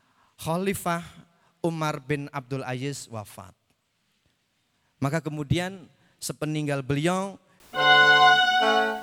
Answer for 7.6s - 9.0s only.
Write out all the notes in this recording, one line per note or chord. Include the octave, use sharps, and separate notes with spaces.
D3 C5 F#5 C6
A3 C#4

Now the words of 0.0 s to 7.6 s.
Khalifah Umar bin Abdul Aziz wafat. Maka kemudian sepeninggal beliau